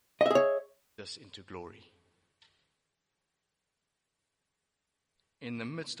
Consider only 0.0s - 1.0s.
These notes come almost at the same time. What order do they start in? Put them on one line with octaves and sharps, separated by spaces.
D#5 E5 G#4 C#5